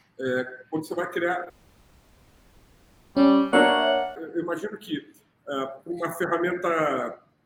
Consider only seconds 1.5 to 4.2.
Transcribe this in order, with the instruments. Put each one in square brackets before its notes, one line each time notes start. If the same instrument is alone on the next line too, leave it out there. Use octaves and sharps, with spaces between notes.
[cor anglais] G3 [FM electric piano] C#4
[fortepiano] A#3 D4 [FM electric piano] C#5 E5 [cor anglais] F#5